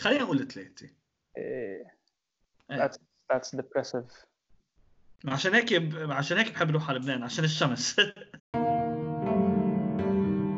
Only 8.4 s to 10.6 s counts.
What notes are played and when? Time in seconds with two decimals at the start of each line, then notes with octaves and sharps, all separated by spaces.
8.54 D#3 A#3
8.78 D#3
9.02 D#3
9.22 G3
9.26 F#2 A3
9.51 D#3
9.75 D#3
9.99 G2 G3
10.23 D#3